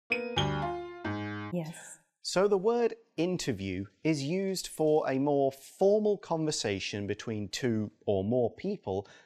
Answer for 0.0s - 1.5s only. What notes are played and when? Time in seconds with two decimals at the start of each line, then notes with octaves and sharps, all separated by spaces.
0.10 A#3 B3 D#7
0.36 D2 G3 G7
0.62 F4
1.04 G#2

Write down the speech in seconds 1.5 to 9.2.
Yes. So the word interview is used for a more formal conversation between two or more people